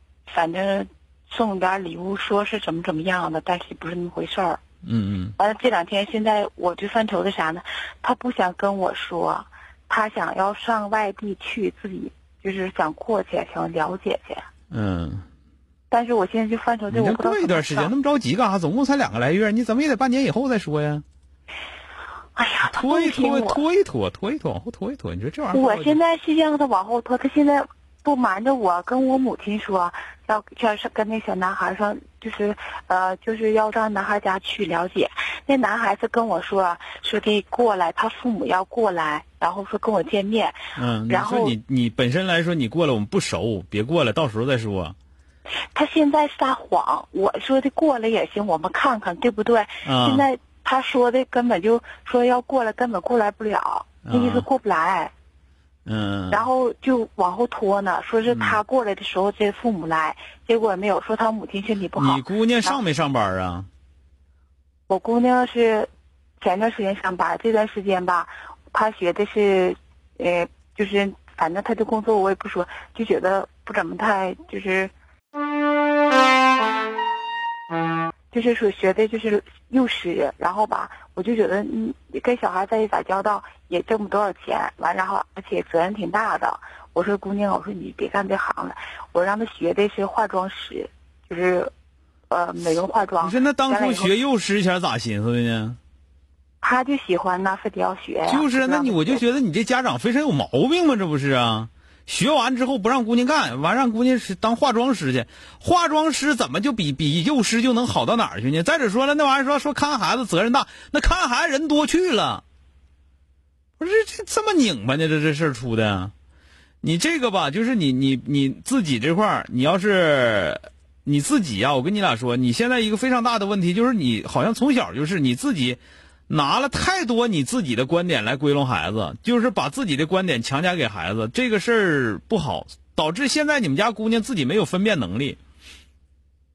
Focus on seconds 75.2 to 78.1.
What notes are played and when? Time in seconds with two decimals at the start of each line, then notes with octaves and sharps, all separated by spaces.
75.36 D4
76.11 C4
76.60 A3
76.97 A#5
77.70 E3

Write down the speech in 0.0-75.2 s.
反正送点礼物，说是怎么怎么样的，但是不是那么回事儿。嗯嗯。完了，这两天现在我就犯愁的啥呢？他不想跟我说，他想要上外地去，自己就是想过去，想了解去。嗯。但是我现在就犯愁，这我过一段时间，那么着急干啥？总共才两个来月，你怎么也得半年以后再说呀？哎呀，拖一拖，拖一拖，拖一拖，往后拖一拖。你说这玩意儿？我现在是让他往后拖，他现在不瞒着我，跟我母亲说，要要是跟那小男孩说，就是呃，就是要到男孩家去了解。那男孩子跟我说，说得过来，他父母要过来，然后说跟我见面。嗯，然后你你本身来说，你过来我们不熟，别过来，到时候再说。他现在撒谎，我说的过来也行，我们看看对不对？现在他说的根本就说要过来，根本过来不了，那意思过不来。嗯。然后就往后拖呢，说是他过来的时候这父母来，结果没有，说他母亲身体不好。你姑娘上没上班啊？我姑娘是前段时间上班，这段时间吧，她学的是，呃，就是反正她的工作我也不说，就觉得不怎么太就是。